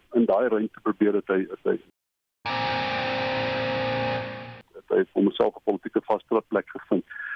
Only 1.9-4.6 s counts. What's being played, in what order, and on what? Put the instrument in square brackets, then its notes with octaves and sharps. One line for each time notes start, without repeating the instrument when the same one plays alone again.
[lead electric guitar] A#2 C4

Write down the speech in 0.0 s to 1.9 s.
in daai ruimte probeer dat hy dat hy